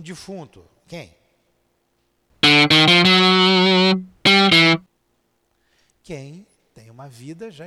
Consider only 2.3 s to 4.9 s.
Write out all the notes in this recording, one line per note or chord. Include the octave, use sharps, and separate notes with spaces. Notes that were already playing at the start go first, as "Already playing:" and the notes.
D3
D#3
F3
F#3
G3
E3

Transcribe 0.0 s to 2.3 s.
defunto? Quem?